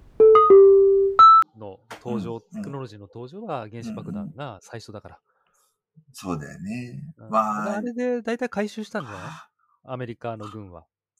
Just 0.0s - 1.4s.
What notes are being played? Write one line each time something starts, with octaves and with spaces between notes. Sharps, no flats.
A4
D#6
G4
E6